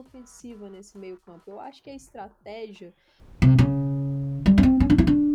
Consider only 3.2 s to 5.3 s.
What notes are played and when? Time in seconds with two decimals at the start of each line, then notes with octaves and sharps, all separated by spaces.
3.42 C3
3.59 C#3
4.46 G3
4.58 C#4
4.63 C4
4.80 C#4
4.90 D4
4.98 E4
5.07 D4